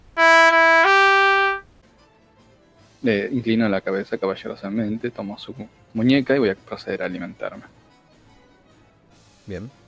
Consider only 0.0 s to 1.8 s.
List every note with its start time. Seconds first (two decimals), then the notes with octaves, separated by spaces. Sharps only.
0.17 E4
0.51 E4
0.85 G4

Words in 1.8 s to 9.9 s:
Le inclino la cabeza caballerosamente, tomo su muñeca y voy a proceder a alimentarme. bien.